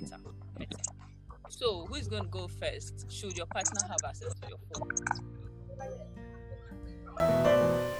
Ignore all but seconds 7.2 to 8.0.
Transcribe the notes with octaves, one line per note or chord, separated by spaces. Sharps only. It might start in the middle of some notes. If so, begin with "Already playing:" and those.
Already playing: E2 E5
B2
B2 C5 D5
E2